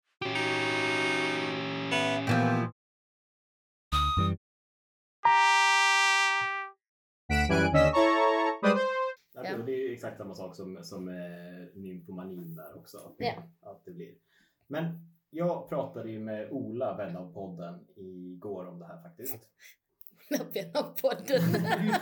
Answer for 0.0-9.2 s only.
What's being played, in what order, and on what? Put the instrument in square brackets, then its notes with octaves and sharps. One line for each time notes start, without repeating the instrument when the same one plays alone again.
[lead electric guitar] C#4 G4 [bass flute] F#4
[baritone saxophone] D#4 [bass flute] F#4
[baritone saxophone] B3 [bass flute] E5
[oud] A#2 E3 F3 [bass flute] B3 [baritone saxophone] G4
[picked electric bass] D2 [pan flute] D#6
[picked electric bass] F#2 E3 G3
[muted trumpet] G4 [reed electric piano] A#5
[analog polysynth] D2 F#5 B6 D7 E7
F#2 E3 G3 G#5 F#6 D7
D#2 D3 C#4 D#5 E6 B6
E4 A4 C#5 A5 A#5 C#6
G3 G#3 B4 C5 D5 D#6
C5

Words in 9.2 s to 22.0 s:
Ja, Ja. det- är ju exakt samma sak som, som eh, nymfomanin där också. Ja. Att det blir. Men jag pratade ju med Ola, vän av podden, igår om det här faktiskt. Vän av podden.